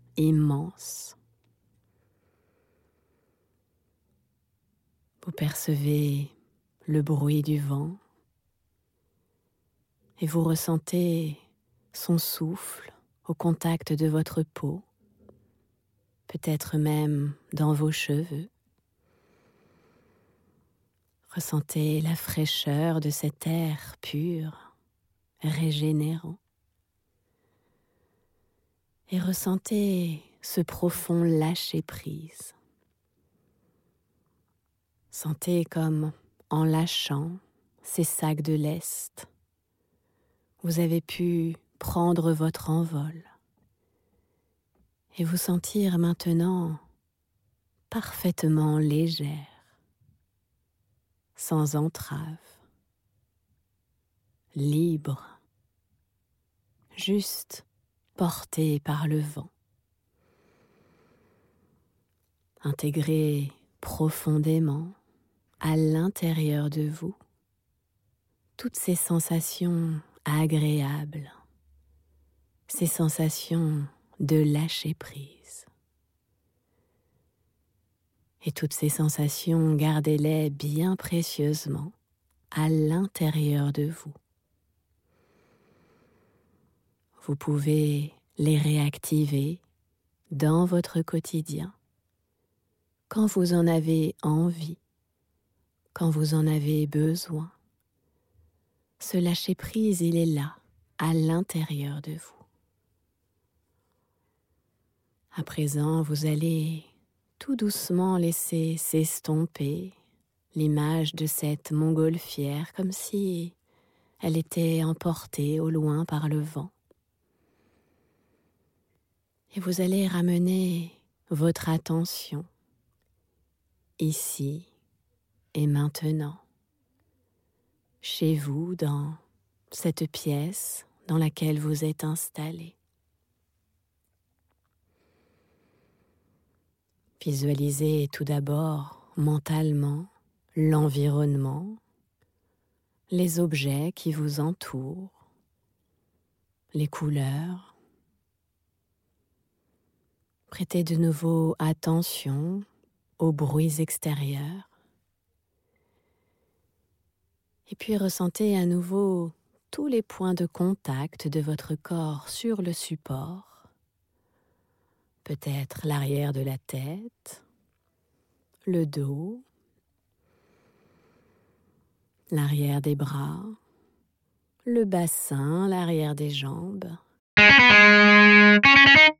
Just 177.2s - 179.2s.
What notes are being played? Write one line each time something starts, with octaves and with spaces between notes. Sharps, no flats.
G#3
C#4
B3
G#3
C#4
C#4
C#4
D#4